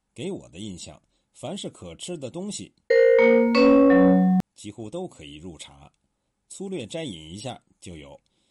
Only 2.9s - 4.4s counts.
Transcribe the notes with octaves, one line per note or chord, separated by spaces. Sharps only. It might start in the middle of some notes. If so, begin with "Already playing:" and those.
Already playing: A#4 C5
A#3
C#4 B4 C#5
F#3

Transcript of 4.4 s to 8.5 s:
几乎都可以入茶。粗略摘引一下，就有：